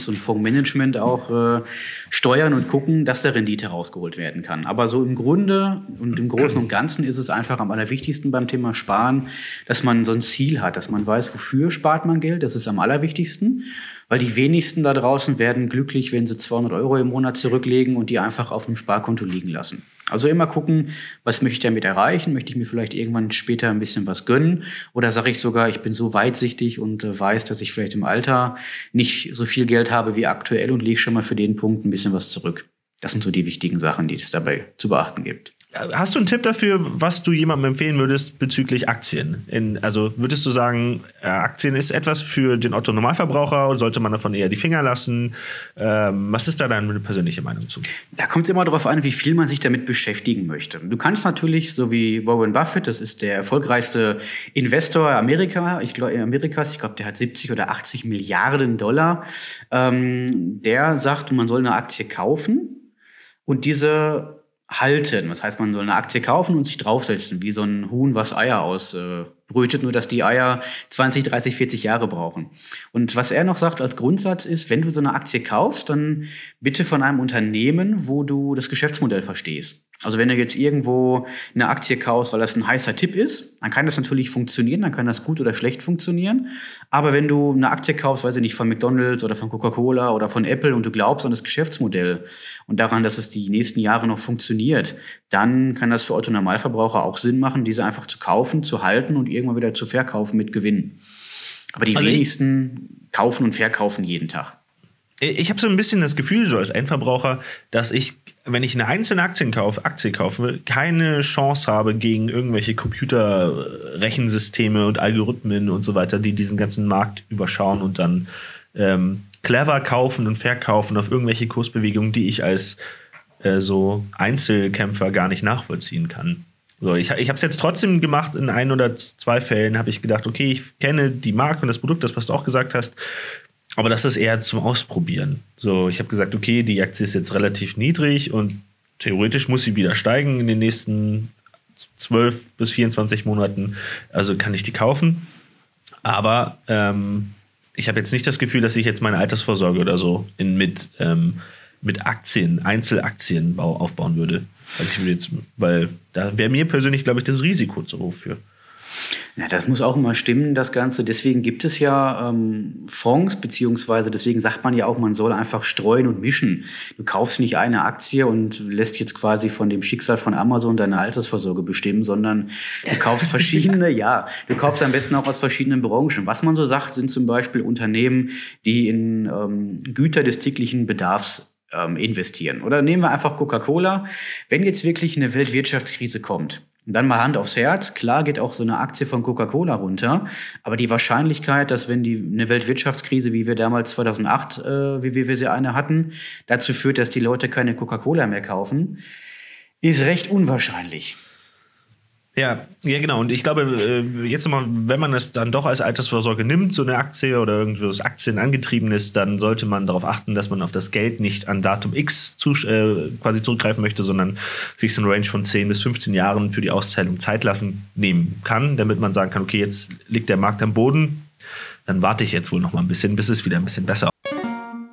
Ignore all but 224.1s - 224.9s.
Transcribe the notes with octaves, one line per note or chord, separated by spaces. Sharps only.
C#5
D4
F#4
A#3